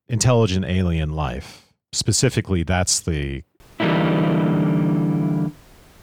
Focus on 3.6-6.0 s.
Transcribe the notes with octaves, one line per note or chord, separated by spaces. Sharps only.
D3 E3 G3 A#3 D#4 E4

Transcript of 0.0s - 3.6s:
intelligent alien life. Specifically, that's the